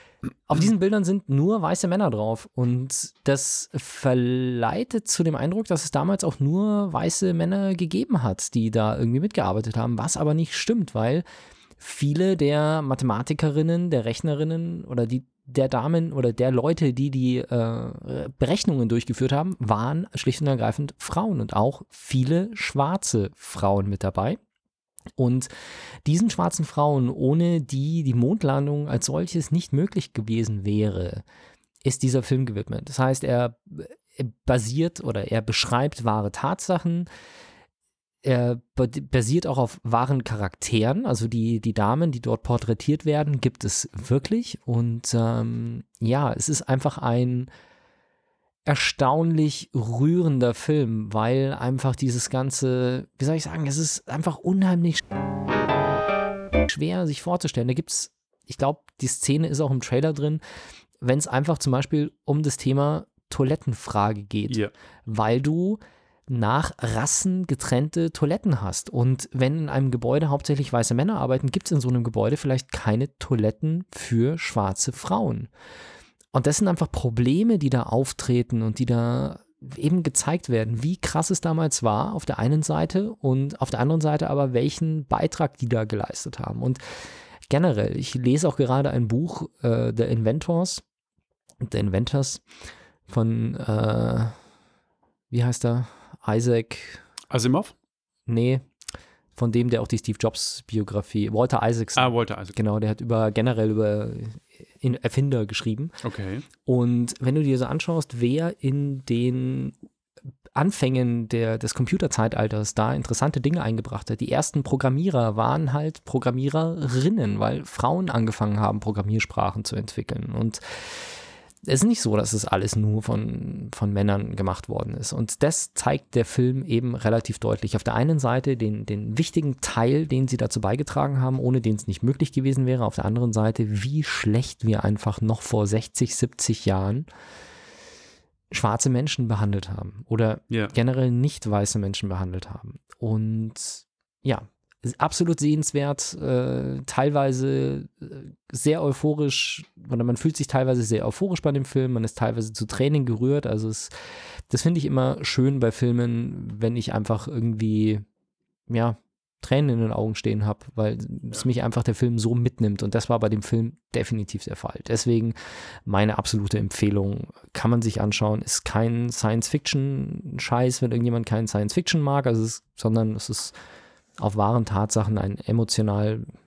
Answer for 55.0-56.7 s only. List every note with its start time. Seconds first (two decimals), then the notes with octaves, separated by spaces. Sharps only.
55.11 G2 C#3
55.48 B2 G3 G#3 D#4
55.68 G1 C#3 E4 G#4 D#5 G5 A5
56.08 G3 D5
56.53 D2 D4 D#4 D5